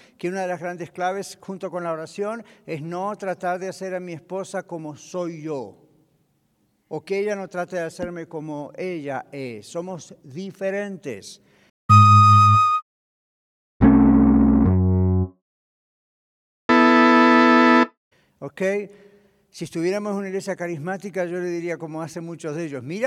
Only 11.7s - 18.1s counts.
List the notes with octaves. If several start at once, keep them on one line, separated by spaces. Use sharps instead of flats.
G#2 D#6
C2 C3 A3 C#4
F#2
B3 E4 A4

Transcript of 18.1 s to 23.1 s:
¿ok? si estuviéramos en una iglesia carismática, yo le diría como hacen muchos de ellos, mira